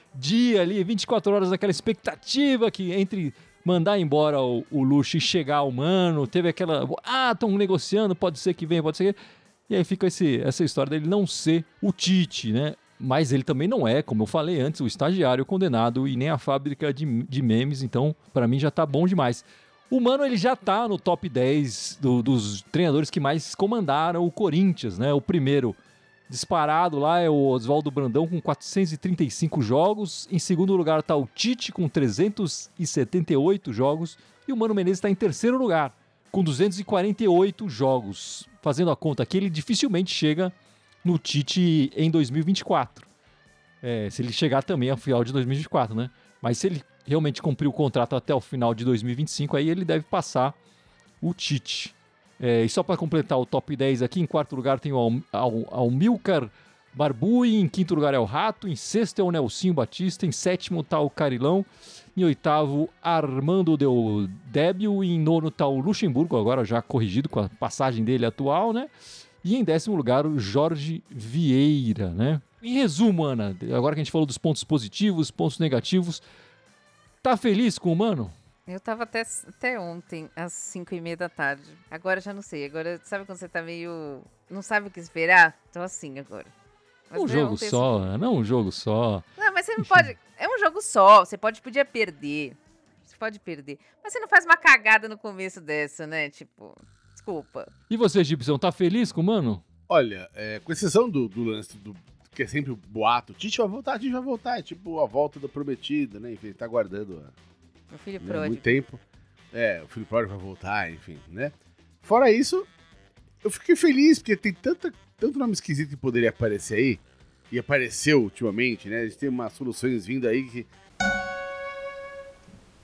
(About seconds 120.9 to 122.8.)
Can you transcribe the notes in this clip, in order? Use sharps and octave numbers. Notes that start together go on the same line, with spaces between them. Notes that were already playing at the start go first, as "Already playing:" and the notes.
C#5 F#5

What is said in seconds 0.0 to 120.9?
dia ali, 24 horas daquela expectativa que entre mandar embora o, o Luxo e chegar o Mano, teve aquela, ah, estão negociando, pode ser que venha, pode ser que... E aí fica esse, essa história dele não ser o Tite, né? Mas ele também não é, como eu falei antes, o estagiário condenado e nem a fábrica de, de memes, então para mim já tá bom demais. O Mano ele já tá no top 10 do, dos treinadores que mais comandaram o Corinthians, né? O primeiro disparado lá é o Oswaldo Brandão com 435 jogos. Em segundo lugar tá o Tite com 378 jogos. E o Mano Menezes está em terceiro lugar com 248 jogos. Fazendo a conta aqui, ele dificilmente chega no Tite em 2024. É, se ele chegar também ao final de 2024, né? Mas se ele realmente cumprir o contrato até o final de 2025, aí ele deve passar o Tite. É, e só para completar o top 10 aqui, em quarto lugar tem o Al Al Almilcar Barbui, em quinto lugar é o Rato, em sexto é o Nelsinho Batista, em sétimo tá o Carilão, em oitavo Armando Del Débio, em nono tá o Luxemburgo, agora já corrigido com a passagem dele atual, né? E em décimo lugar o Jorge Vieira, né? Em resumo, Ana, agora que a gente falou dos pontos positivos, pontos negativos, tá feliz com o Mano? Eu tava até, até ontem, às 5 e meia da tarde. Agora já não sei. Agora, sabe quando você tá meio. Não sabe o que esperar? Tô assim agora. Mas um não, jogo só, Ana, não um jogo só. Não, mas você não pode. É um jogo só. Você pode podia perder. Você pode perder. Mas você não faz uma cagada no começo dessa, né? Tipo, desculpa. E você, Gibson, tá feliz com o Mano? Olha, é, com exceção do, do lance do. Que é sempre o boato, Tite vai voltar, Tite vai voltar. É tipo a volta da prometida, né? Enfim, ele tá aguardando há Meu filho né, pródigo. muito tempo. É, o filho pródigo vai voltar, enfim, né? Fora isso, eu fiquei feliz porque tem tanta, tanto nome esquisito que poderia aparecer aí. E apareceu ultimamente, né? A gente tem umas soluções vindo aí que